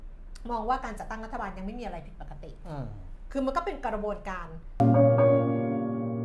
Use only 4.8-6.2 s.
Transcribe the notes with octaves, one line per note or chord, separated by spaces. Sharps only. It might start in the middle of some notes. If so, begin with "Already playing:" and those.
Already playing: A#2 G3 C#4 F5
C#5
C#5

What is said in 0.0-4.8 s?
มองว่าการจัดตั้งรัฐบาลยังไม่มีอะไรผิดปกติอืมคือมันก็เป็นกระบวนการ